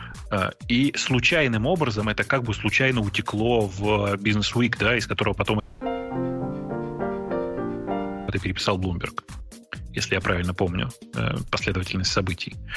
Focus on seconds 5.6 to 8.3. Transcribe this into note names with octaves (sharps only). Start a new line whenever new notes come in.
C4 A#4 F5
C3 F3 C4
D3 G3 C4
D3 A#3 F4 D5
G3 A#3 G4 D5 F5
F3 C4 A#4 D5
A#2 F3 D4 G4
G3 D4 A#4 F5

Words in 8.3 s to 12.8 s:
это переписал Bloomberg если я правильно помню э, последовательность событий.